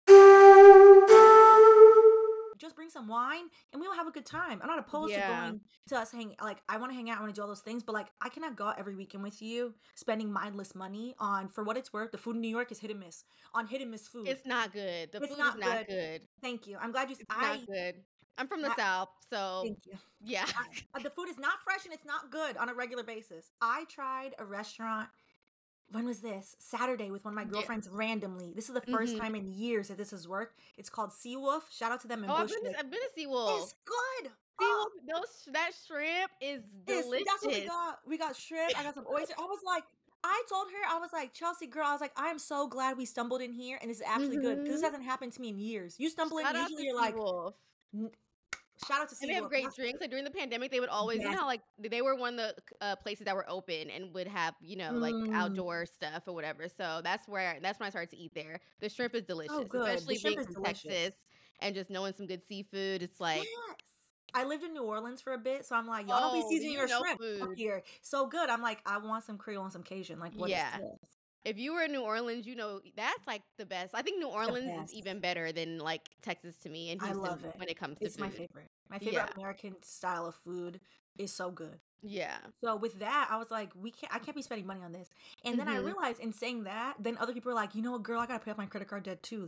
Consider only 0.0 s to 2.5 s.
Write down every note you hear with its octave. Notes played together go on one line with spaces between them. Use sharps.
G4
A4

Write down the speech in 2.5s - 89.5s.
Just bring some wine, and we will have a good time. I'm not opposed yeah. to going to us hang. Like I want to hang out, I want to do all those things, but like I cannot go out every weekend with you, spending mindless money on. For what it's worth, the food in New York is hit and miss. On hit and miss food, it's not good. The it's food not is not good. good. Thank you. I'm glad you. It's I, not good. I'm from the I, South, so thank you. Yeah, I, the food is not fresh and it's not good on a regular basis. I tried a restaurant when was this? Saturday with one of my girlfriends yeah. randomly. This is the 1st mm-hmm. time in years that this has worked. It's called Seawolf. Shout out to them in oh, Bushwick. I've been, to, I've been to Seawolf. It's good. Oh. Those, that shrimp is delicious. It's, that's what we got. We got shrimp. I got some oyster. I was like, I told her, I was like, Chelsea, girl, I was like, I am so glad we stumbled in here and this is actually mm-hmm. good because this hasn't happened to me in years. You stumble Shout in, usually you're like, Shout out to and they have great drinks. Like during the pandemic, they would always, yes. you know, like they were one of the uh, places that were open and would have, you know, like mm. outdoor stuff or whatever. So that's where that's when I started to eat there. The shrimp is oh, delicious, oh, especially being from delicious. Texas and just knowing some good seafood. It's like. Yes. I lived in New Orleans for a bit, so I'm like, y'all oh, don't be oh, seasoning your shrimp food. here. So good. I'm like, I want some Creole and some Cajun. Like, what yeah. If you were in New Orleans, you know that's like the best. I think New Orleans is even better than like Texas to me and Houston I love it. when it comes to it's food. my favorite. My favorite yeah. American style of food is so good. Yeah. So with that, I was like, we can't. I can't be spending money on this. And then mm-hmm. I realized in saying that, then other people are like, you know what, girl, I gotta pay off my credit card debt too.